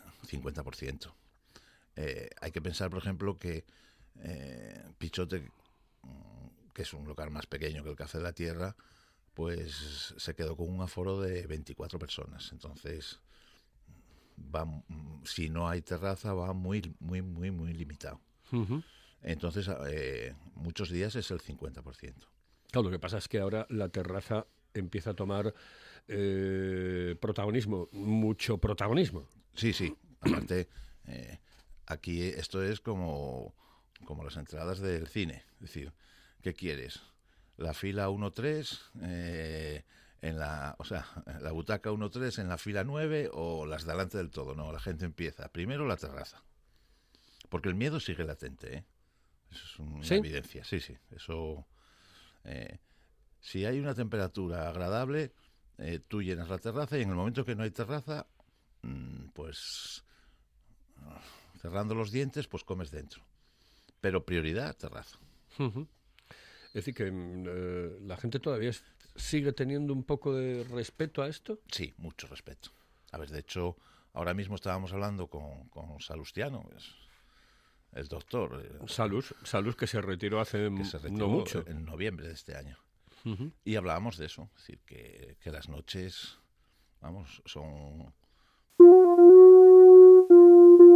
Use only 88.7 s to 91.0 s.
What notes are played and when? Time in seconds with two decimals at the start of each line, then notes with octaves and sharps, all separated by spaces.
88.80 F4
88.92 F#4
89.04 F4
89.17 F4
89.30 F#4
90.30 F4
90.79 F4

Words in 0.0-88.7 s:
50%. Eh, hay que pensar, por ejemplo, que eh, Pichote, mm, que es un local más pequeño que el Café de la Tierra, pues se quedó con un aforo de 24 personas. Entonces, va, mm, si no hay terraza, va muy, muy, muy, muy limitado. Entonces, eh, muchos días es el 50%. Claro, lo que pasa es que ahora la terraza empieza a tomar eh, protagonismo, mucho protagonismo. Sí, sí. Aparte, eh, aquí esto es como, como las entradas del cine. Es decir, ¿qué quieres? La fila 1-3, eh, en la, o sea, la butaca 1-3 en la fila 9 o las de delante del todo. No, la gente empieza. Primero la terraza. Porque el miedo sigue latente, ¿eh? Eso es una ¿Sí? evidencia. Sí, sí. Eso. Eh, si hay una temperatura agradable, eh, tú llenas la terraza y en el momento que no hay terraza, mm, pues cerrando los dientes, pues comes dentro. Pero prioridad, terraza. Es decir, que mm, eh, la gente todavía es- sigue teniendo un poco de respeto a esto. Sí, mucho respeto. A ver, de hecho, ahora mismo estábamos hablando con, con Salustiano, es el doctor, eh, Salus, Salus que se retiró hace que se retiró no mucho. en noviembre de este año. Y hablábamos de eso, es decir, que, que las noches, vamos, son